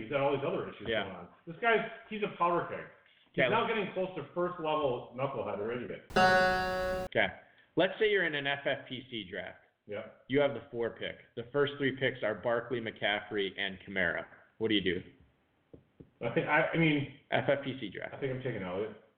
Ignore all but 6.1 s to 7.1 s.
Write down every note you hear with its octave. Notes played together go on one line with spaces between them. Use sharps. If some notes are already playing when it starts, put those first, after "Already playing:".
F#3